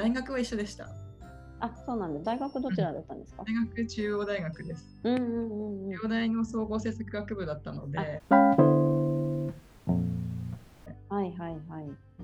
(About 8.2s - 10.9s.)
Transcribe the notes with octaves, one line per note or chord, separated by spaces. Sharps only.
G#3 C#4 F5 G5 B5
D3 B3 E4 C5
F2 A#2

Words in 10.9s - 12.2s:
はいはいはい。